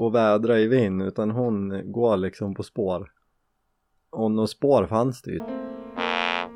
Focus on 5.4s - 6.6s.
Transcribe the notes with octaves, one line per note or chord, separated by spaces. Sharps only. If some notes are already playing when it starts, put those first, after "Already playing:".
Already playing: A3 A#3
C4
F2 A#3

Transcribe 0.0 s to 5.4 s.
att vädra i vind utan hon går liksom på spår. Och några spår fanns det ju